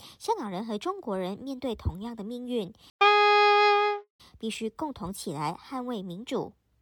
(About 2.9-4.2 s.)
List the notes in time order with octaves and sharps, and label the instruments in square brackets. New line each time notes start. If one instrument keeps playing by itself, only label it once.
[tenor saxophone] G#4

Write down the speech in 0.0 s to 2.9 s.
香港人和中国人面对同样的命运，